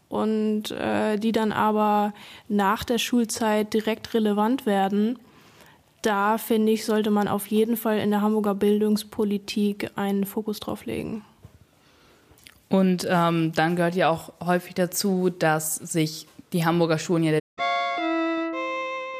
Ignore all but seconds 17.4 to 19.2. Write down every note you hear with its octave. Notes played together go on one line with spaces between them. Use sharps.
C#5 F5
E4
C5